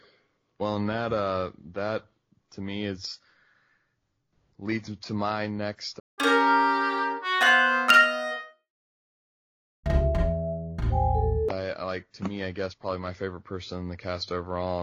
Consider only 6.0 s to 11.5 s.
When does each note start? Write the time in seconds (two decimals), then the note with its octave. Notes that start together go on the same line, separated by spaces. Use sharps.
6.20 C#4 G4 A#4
7.23 F#4
7.41 B3 C5 F5 F#6
7.88 D#5 E6 F6 F7
9.86 C#2 C3 E5
10.15 E2
10.78 A1 D#2
10.90 C5 G5 G#5
11.15 A4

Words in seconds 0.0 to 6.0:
Well, and that uh that to me is leads to my next.